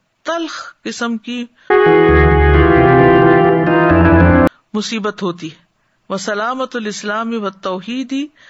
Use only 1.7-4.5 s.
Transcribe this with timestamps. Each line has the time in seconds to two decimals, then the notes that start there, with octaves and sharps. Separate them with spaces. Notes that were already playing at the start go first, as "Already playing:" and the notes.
Already playing: F#4 G#4
1.86 E3
2.09 D2
2.32 D2
2.54 E3 F4 G4
2.77 C3
2.99 E3
3.22 E3
3.44 E3
3.67 E3 D#4 F4
3.89 F2 D4 E4
4.05 D4 E4
4.12 F2
4.20 C4 D4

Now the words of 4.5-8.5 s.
مصیبت ہوتی ہے۔ وہ سلامت الاسلام و توحیدی